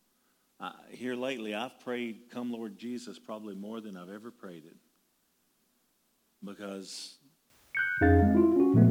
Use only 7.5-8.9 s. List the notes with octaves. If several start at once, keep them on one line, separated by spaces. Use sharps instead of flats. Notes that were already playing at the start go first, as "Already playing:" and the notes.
F#6 G6 C#7
F2 C#4 D#4 G#4 F5 A6
G#3 C4
E4 F4
C#4 F#4
A#2 F3 G#3 A3 B3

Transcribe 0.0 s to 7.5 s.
uh, here lately, I've prayed, Come Lord Jesus, probably more than I've ever prayed it. Because